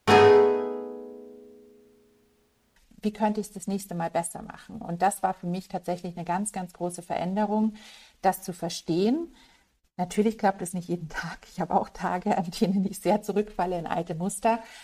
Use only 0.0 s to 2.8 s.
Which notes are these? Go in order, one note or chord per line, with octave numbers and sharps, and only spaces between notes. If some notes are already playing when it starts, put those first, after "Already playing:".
A3 B3 D#4 G#4 E5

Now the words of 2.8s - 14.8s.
wie könnte ich es das nächste Mal besser machen? Und das war für mich tatsächlich eine ganz, ganz große Veränderung, das zu verstehen. Natürlich klappt es nicht jeden Tag. Ich habe auch Tage, an denen ich sehr zurückfalle in alte Muster.